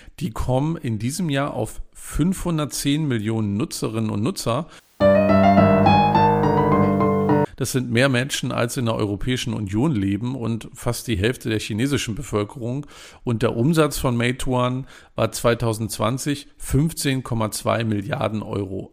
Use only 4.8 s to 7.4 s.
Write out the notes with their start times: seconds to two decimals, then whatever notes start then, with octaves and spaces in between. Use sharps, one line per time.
5.00 G2 D5
5.15 D#5
5.29 G2 E5
5.43 F5
5.57 G#1 E5
5.86 G#1 G#5
6.15 G#1 A5
6.43 D3 A#5
6.57 B5
6.72 G2 C6
7.00 D3 C6
7.29 D3 A#5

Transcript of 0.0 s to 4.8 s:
Die kommen in diesem Jahr auf 510 Millionen Nutzerinnen und Nutzer.